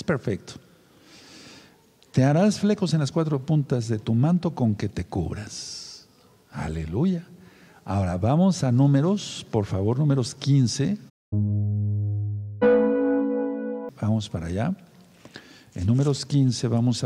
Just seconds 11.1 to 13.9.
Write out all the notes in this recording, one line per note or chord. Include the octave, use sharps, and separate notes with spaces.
G#2
A3 C#4 B4